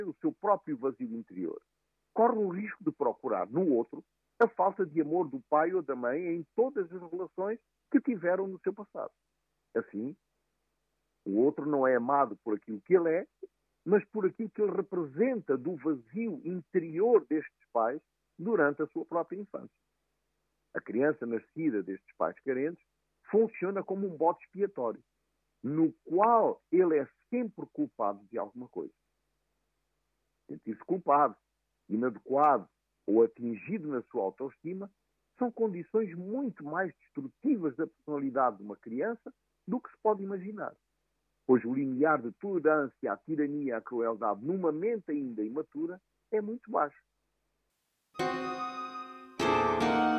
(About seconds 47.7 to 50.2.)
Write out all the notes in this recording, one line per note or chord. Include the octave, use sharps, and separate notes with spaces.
C4 F#4 D#6
E2 A#2 E3 D4 G#4 A4 C5 D6
A#3 D#4 F#5